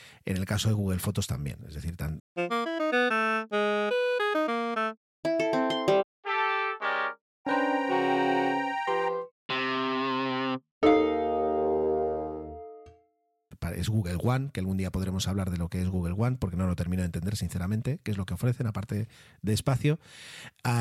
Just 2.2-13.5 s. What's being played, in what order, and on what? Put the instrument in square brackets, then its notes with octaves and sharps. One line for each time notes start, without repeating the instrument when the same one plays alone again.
[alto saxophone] F3
A#3
E4
D#4
B3
A3
G#3
B4
G#4
D#4
A#3
A3
[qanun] E4
A4
C4
C6
G3
[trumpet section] G4 A4
G#3 C#4 G4 A#4 C#5 D5
[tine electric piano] C#4 B4 C5 [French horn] D4 [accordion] G5 A#5
[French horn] C#3 [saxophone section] F3 F#4
[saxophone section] F3 G4 [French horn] B4 [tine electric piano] C6
[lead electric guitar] C3
[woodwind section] D#2 [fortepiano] D#4 [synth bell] A4 F5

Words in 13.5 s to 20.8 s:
es Google One, que algún día podremos hablar de lo que es Google One, porque no lo termino de entender sinceramente, qué es lo que ofrecen, aparte de espacio,